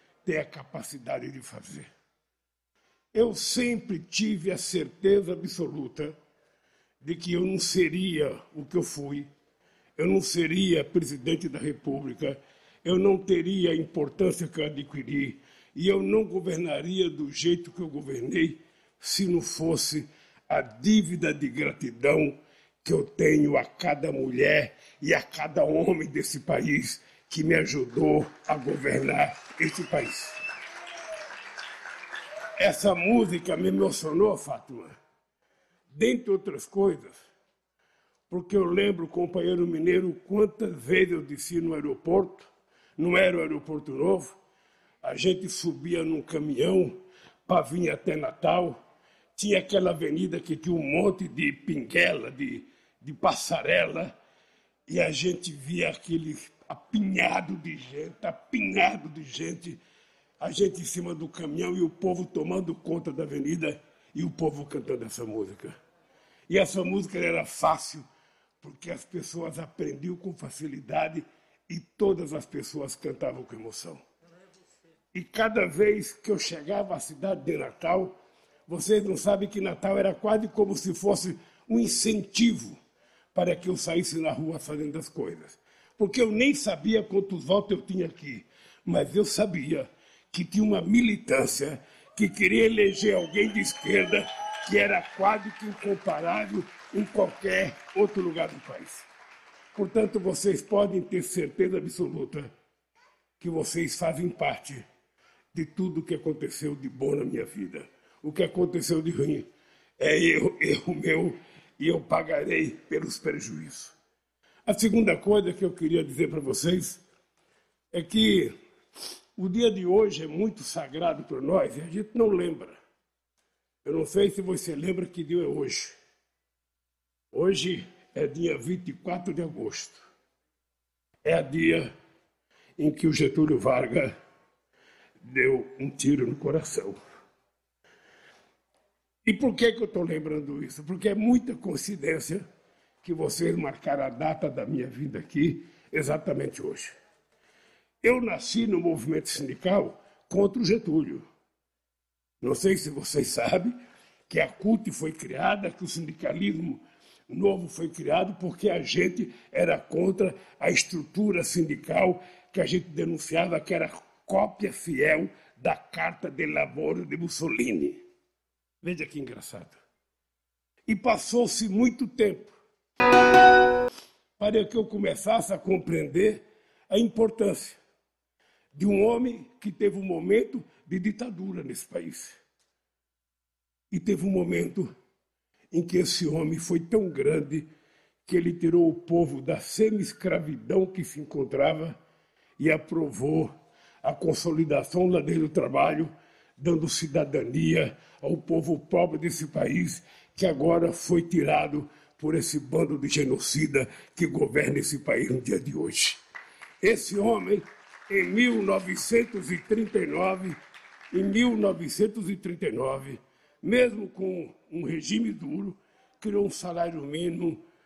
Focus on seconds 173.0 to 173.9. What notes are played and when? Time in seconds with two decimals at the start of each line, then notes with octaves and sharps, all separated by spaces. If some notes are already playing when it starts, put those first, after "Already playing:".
Already playing: F#3 B3
173.12 F#4
173.34 F#4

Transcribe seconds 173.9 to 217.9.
para que eu começasse a compreender a importância de um homem que teve um momento de ditadura nesse país. E teve um momento em que esse homem foi tão grande que ele tirou o povo da semi-escravidão que se encontrava e aprovou a consolidação da lei do trabalho, dando cidadania ao povo pobre desse país que agora foi tirado por esse bando de genocida que governa esse país no dia de hoje. Esse homem em 1939, em 1939, mesmo com um regime duro, criou um salário mínimo,